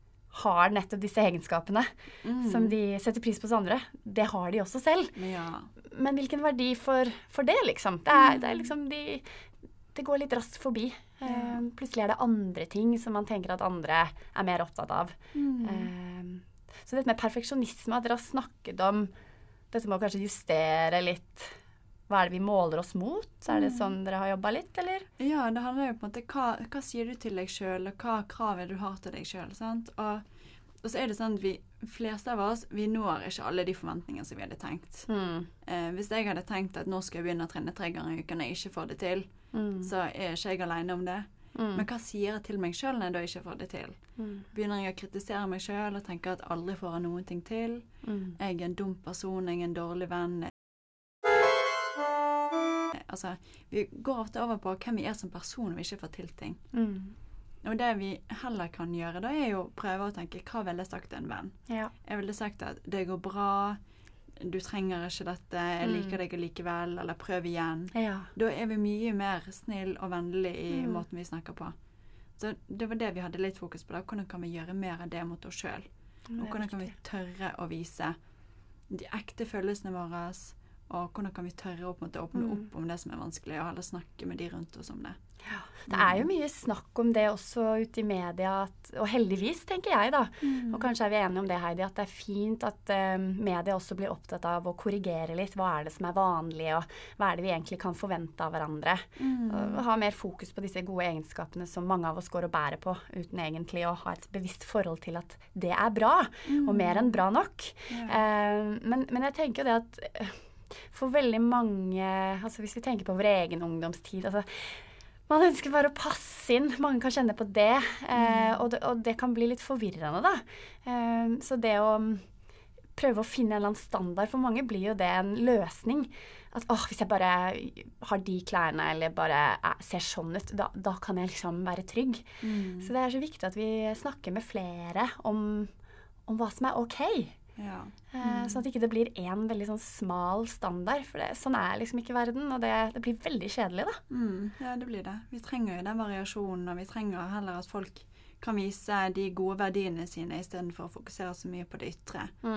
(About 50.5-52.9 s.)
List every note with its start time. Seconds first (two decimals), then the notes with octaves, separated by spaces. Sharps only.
51.24 G#4 A4 B4 F5
51.42 C5 E5 C6 C#6
51.65 C6 F#6
51.97 D4
52.52 E4 D6